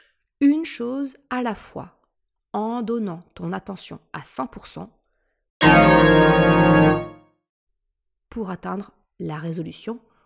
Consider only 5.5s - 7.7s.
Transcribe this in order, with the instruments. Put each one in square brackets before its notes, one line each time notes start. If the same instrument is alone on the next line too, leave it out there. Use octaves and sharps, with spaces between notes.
[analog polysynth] A1 D#3 F3 D#4 C#5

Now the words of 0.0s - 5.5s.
Une chose à la fois en donnant ton attention à 100%